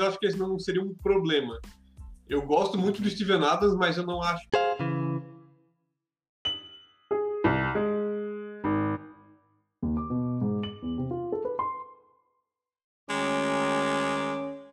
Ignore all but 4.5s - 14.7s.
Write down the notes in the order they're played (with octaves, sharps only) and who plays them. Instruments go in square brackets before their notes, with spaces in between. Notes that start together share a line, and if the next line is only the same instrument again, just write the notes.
[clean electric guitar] G#4 C5 F5
C#3 E3
[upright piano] F#7
G#4
C2
G#3
G#1
[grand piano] D#2
D6
B2
G#2
F#7
E2
C3
F4
A4
B4
C6
[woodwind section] D2 D#3 D6 [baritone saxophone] G#3 [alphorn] C#4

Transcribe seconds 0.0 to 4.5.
eu acho que esse não seria um problema. Eu gosto muito do Steven Adams, mas eu não acho